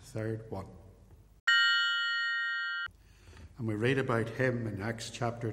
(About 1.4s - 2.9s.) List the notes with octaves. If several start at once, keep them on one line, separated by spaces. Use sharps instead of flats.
F6 G6 A#6 F#7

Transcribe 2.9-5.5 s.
And we read about him in Acts chapter